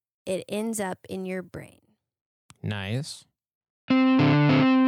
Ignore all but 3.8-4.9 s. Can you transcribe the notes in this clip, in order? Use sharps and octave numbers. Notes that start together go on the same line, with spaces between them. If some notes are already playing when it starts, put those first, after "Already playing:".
C4
D3
C4